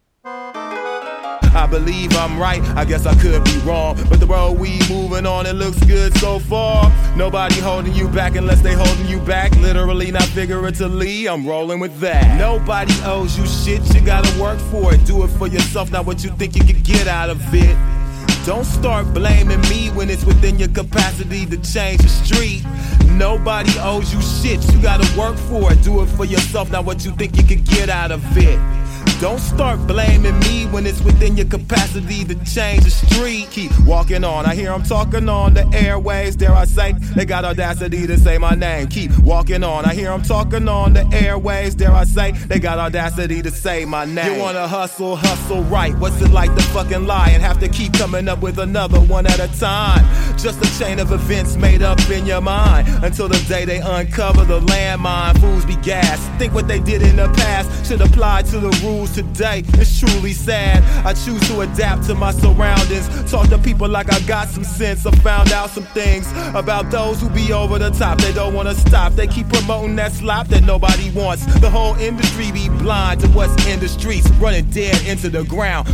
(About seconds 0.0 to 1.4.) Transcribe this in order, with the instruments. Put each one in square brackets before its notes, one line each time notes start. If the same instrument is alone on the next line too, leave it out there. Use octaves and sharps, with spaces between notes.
[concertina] B3 C5
[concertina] A3 D#4 D6 [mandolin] A4
[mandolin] G#4 B4
[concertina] F#5 D#6
[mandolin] C#4 D#4 [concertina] E6
[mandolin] A#3 [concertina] C#4 G#4 F6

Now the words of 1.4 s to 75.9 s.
I believe I'm right, I guess I could be wrong, but the road we moving on, it looks good so far. Nobody holding you back unless they holding you back, literally, not figuratively. I'm rolling with that. Nobody owes you shit, you gotta work for it. Do it for yourself, not what you think you can get out of it. Don't start blaming me when it's within your capacity to change the street. Nobody owes you shit, you gotta work for it. Do it for yourself, not what you think you can get out of it. Don't start blaming me when it's within your capacity to change the street. Keep walking on. I hear them talking on the airways. Dare I say, they got audacity to say my name. Keep walking on. I hear them talking on the airways. Dare I say, they got audacity to say my name. You wanna hustle, hustle right. What's it like to fucking lie and have to keep coming up with another one at a time? Just a chain of events made up in your mind until the day they uncover the landmine. Fools be gassed. Think what they did in the past should apply to the rules today. It's truly sad. I choose to adapt to my surroundings. Talk to people like I got some sense. I found out some things about those who be over the top. They don't wanna stop. They keep promoting that slop that nobody wants. The whole industry be blind to what's in the streets, running dead into the ground